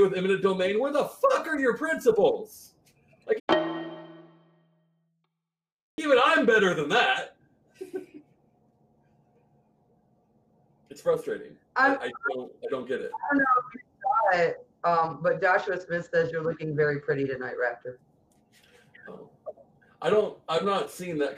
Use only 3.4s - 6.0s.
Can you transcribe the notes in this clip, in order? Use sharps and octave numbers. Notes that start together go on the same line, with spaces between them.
E3 F4 D#5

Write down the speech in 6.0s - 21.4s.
even I'm better than that. it's frustrating. I, I, don't I don't get it. I don't know if you saw it, um, but Joshua Smith says you're looking very pretty tonight, Raptor. Oh. I don't. I've not seen that